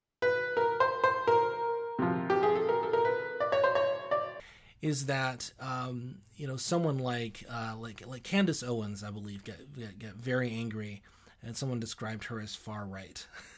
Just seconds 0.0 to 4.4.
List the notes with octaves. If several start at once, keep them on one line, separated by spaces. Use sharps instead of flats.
B4
A#4
C5
C5
A#4
C3 F3
G4
G#4
A4
A#4
A4
A#4
B4
D5
C#5
C5
C#5
D5